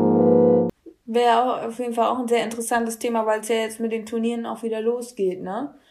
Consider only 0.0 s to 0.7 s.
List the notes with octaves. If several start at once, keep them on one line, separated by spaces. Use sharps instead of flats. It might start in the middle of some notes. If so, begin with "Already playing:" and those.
Already playing: G#2 F3 A#3
B4